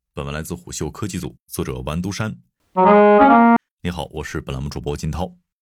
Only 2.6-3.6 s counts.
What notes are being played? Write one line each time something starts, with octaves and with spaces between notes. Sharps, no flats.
F#3
G#3
C#4
A#3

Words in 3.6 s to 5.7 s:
你好，我是本栏目主播金涛。